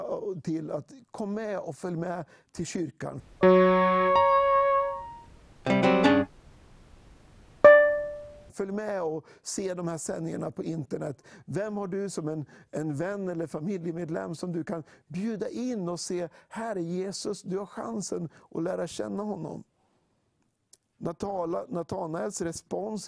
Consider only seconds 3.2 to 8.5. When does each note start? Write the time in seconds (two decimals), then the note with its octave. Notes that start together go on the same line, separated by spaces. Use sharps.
3.43 F#3 C#5
4.16 A#5
5.66 C3 G3
5.83 F#3 G3 C4
6.04 G2 C#4 D4 G#4 A5
7.64 D5